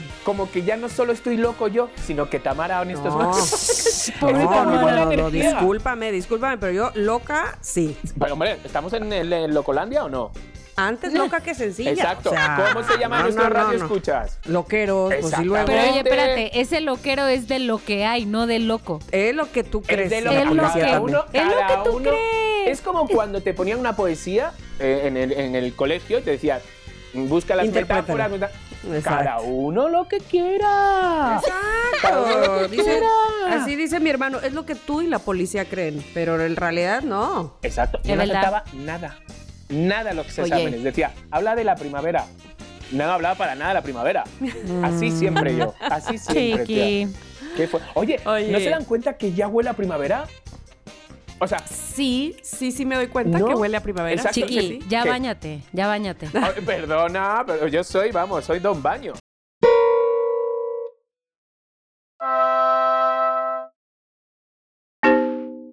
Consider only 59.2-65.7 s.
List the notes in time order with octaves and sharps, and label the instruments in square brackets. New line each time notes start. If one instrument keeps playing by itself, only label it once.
[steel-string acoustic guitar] A#4 B4 C#5
[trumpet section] C4 E5
[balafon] B3 D#4 G4 C5